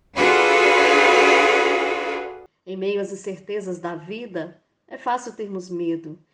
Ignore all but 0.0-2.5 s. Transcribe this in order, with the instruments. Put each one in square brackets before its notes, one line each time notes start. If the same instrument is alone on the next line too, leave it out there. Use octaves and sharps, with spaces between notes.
[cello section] D4 F4 F#4 G#4 A4 B4